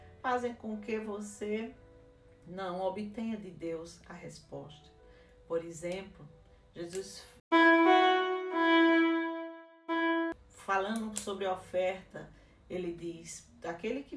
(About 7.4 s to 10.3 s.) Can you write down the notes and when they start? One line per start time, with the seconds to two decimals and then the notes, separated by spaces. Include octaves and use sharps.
7.52 E4
7.85 F#4
8.53 E4
9.89 E4